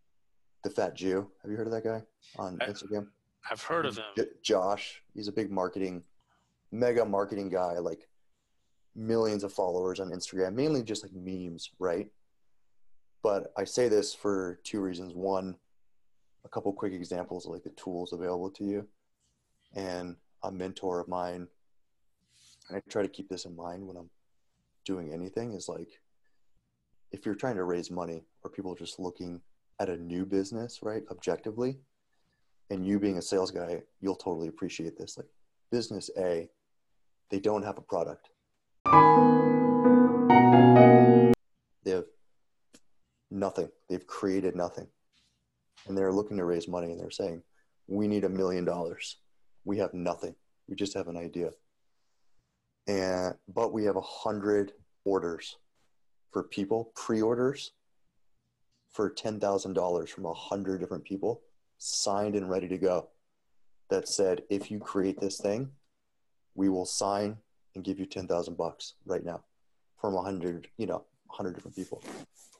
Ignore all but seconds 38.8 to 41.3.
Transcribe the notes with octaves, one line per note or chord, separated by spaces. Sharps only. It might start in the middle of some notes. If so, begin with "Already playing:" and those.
D6
D#3 G#5 B5
B3
B3
B3
B3
B3
B2 F#5 A#5
B2 F5 G#5
A#3 D#5 F#5
A#3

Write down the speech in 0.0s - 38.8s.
the Fat Jew. Have you heard of that guy on Instagram? I've heard of him. Josh, he's a big marketing, mega marketing guy, like millions of followers on Instagram, mainly just like memes, right? But I say this for two reasons. One, a couple quick examples of like the tools available to you, and a mentor of mine. And I try to keep this in mind when I'm doing anything. Is like if you're trying to raise money or people are just looking at a new business, right? Objectively, and you being a sales guy, you'll totally appreciate this. Like business A, they don't have a product.